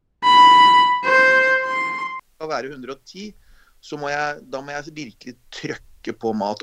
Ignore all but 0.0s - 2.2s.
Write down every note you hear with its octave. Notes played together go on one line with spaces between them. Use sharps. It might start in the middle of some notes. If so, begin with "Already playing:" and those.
B5
C5
C6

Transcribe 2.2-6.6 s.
være 110, så må jeg, da må jeg virkelig trøkke på mat.